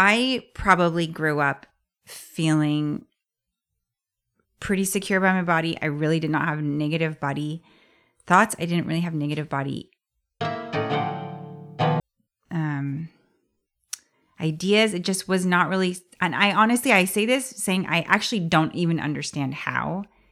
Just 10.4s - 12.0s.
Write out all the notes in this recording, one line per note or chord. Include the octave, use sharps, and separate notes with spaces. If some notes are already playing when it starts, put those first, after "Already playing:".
A#3 E4 E5
A2 C#4 D#4 D5
D3 F3 F#3 D4 F#5 G5
B2 D#3 F3 A#3 B3 B4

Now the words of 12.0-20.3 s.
um ideas. It just was not really and I honestly I say this saying I actually don't even understand how